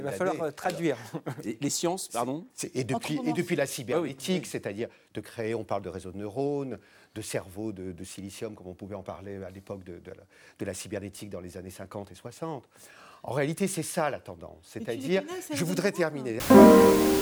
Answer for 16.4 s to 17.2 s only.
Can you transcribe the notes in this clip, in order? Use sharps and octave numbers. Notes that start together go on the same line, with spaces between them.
G3 A#3 C4 D#4